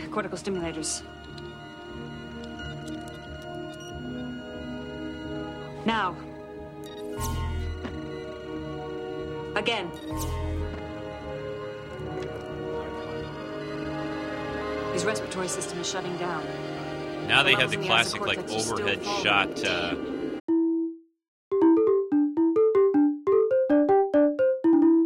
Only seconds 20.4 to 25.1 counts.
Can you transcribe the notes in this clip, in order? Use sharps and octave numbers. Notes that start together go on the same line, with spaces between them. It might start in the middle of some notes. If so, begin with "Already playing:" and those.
E4
G4
E4
A4
G4
D4
E4
A4
G4
D4
G4
A4
C5
D4 D5
G4 G5
D4 D5
C5
E4
D4
E4